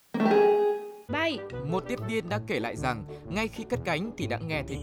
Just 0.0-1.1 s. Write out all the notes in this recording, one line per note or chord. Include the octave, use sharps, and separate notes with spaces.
A#3
A3
G4
G#4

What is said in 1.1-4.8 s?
bay. Một tiếp viên đã kể lại rằng ngay khi cất cánh thì đã nghe thấy